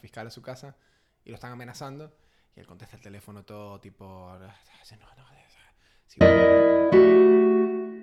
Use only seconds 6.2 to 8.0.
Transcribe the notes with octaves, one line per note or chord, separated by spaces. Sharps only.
E4 A#4 D5 D#5
A3 F#4 G4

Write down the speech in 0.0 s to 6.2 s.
fiscal a su casa, y lo están amenazando, y él contesta el teléfono todo tipo, no, no, si